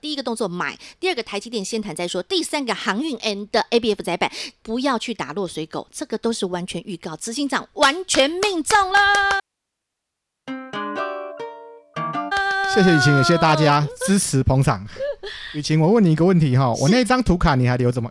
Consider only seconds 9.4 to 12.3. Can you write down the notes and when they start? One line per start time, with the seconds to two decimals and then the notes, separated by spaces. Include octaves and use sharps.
10.48 C4
10.73 G#3 D4
10.96 F#4 G4 D5 E5
11.40 A#4
11.96 D#3 E3 A#3
12.13 G3 D4 F5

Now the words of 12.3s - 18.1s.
谢谢雨晴，也谢谢大家支持捧场。雨晴，我问你一个问题哈，我那张图卡你还留着吗？